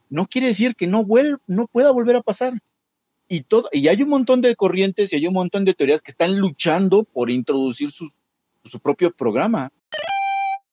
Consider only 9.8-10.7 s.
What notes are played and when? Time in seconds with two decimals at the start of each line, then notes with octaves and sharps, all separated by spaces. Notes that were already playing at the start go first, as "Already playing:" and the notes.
9.94 D#5
9.99 D5
10.04 E5
10.09 G5